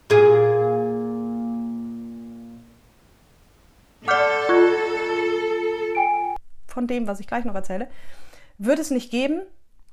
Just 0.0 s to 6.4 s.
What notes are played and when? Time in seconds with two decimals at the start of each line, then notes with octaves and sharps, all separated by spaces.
0.10 A#2 G#4
4.08 A4 D5 F#5 D6 F6 G6
4.49 F4 C#6 F#6 G#6
5.95 G5 G#5 D7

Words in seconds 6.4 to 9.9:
von dem, was ich gleich noch erzähle, wird es nicht geben,